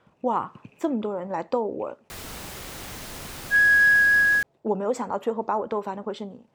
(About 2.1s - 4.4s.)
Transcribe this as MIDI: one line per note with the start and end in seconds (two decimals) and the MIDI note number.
3.52 4.40 92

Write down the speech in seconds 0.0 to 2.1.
哇，这么多人来逗我，